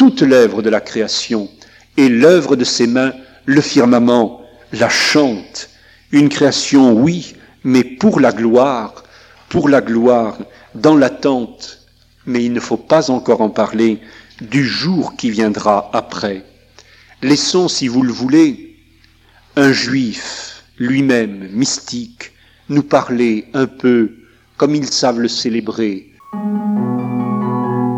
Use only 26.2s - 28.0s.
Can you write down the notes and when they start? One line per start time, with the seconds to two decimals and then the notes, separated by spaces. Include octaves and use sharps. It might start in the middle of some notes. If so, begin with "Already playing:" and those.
Already playing: C#6
26.33 G#3
26.55 G#3
26.76 B2
26.98 B2 D6
27.19 G#3 C#6
27.41 B2 B5
27.63 B2 G#5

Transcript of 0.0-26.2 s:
toute l'œuvre de la création, et l'œuvre de ses mains, le firmament, la chante. Une création, oui, mais pour la gloire, pour la gloire, dans l'attente, mais il ne faut pas encore en parler, du jour qui viendra après. Laissons, si vous le voulez, un juif, lui-même, mystique, nous parler un peu, comme ils savent le célébrer